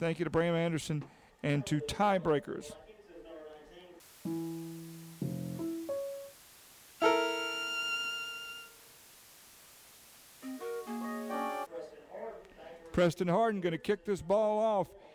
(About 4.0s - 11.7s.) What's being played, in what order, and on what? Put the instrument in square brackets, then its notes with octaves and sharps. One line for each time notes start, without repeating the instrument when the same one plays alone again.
[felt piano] E3
F1
E4
C#5
[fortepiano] E4 A4 A#4 [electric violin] F6
[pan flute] C4 [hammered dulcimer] D#5
[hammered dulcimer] F#4 [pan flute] A#4
[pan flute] A#3 [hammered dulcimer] G#4
[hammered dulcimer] C#5 D#5
[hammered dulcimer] C#4 D4 F#4 [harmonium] D5 G5